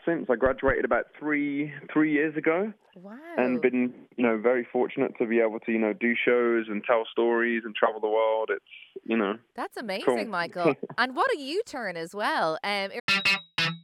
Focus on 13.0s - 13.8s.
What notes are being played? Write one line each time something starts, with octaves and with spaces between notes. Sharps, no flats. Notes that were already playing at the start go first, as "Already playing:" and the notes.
G3
G3
E3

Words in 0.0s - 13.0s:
since. I graduated about three three years ago. Wow. And been, you know, very fortunate to be able to, you know, do shows and tell stories and travel the world. It's, you know. That's amazing, cool. Michael. and what a U turn as well. Um, it